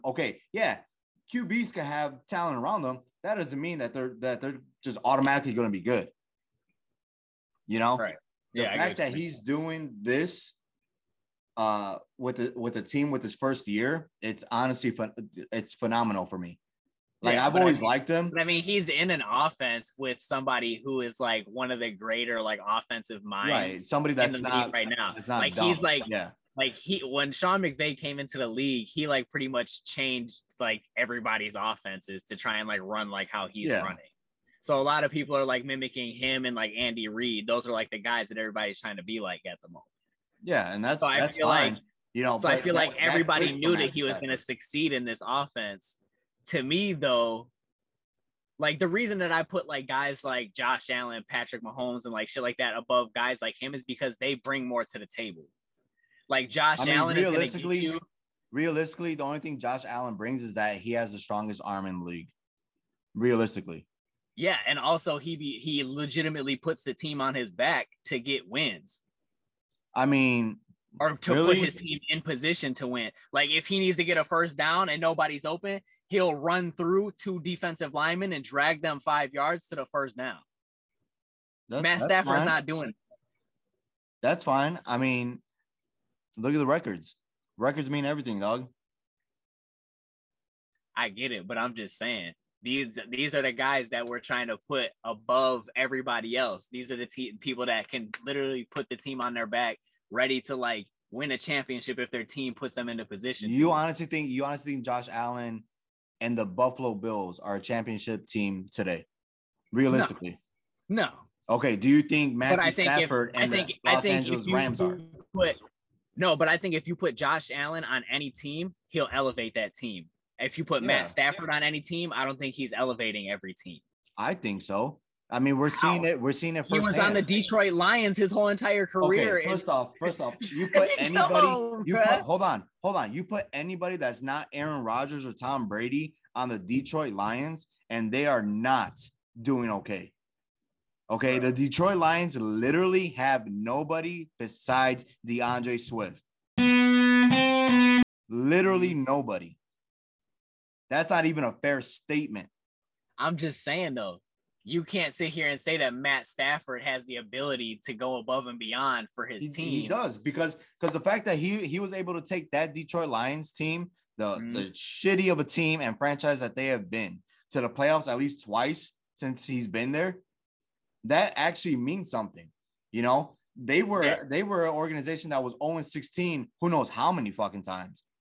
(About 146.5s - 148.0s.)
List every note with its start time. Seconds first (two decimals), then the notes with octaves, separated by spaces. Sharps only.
146.59 B3
147.31 C4
147.69 B3